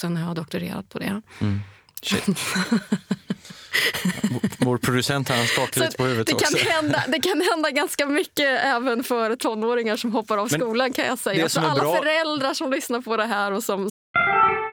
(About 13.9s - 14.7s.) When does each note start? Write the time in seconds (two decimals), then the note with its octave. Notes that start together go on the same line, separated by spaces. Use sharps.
14.16 F5
14.27 G4
14.33 A4
14.43 G4
14.48 A4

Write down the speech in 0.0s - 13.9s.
sen har jag doktorerat på det. Mm. Shit. Vår producent han skakar lite på huvudet det, också. kan hända, det kan hända ganska mycket även för tonåringar som hoppar av Men skolan kan jag säga. Så är alla bra- föräldrar som lyssnar på det här och som,